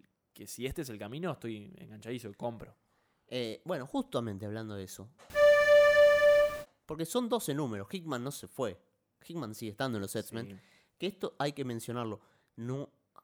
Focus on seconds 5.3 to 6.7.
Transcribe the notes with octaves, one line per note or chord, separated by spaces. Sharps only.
D5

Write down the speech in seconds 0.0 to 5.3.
que si este es el camino, estoy enganchadizo, compro. Eh, bueno, justamente hablando de eso.